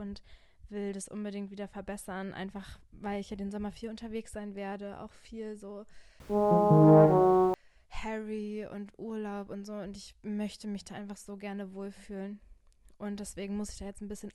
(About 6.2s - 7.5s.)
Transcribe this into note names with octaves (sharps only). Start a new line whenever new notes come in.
G#3
F3
D#3
F#3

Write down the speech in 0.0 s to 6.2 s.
und will das unbedingt wieder verbessern, einfach weil ich ja den Sommer viel unterwegs sein werde, auch viel so